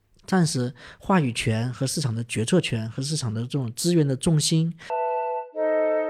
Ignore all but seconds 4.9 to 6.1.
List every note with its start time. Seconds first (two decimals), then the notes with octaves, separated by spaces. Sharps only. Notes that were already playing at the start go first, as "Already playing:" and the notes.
Already playing: B4 E5 A5
5.54 D#4 A4 C5 D#5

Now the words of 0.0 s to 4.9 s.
暂时话语权和市场的决策权和市场的这种资源的重心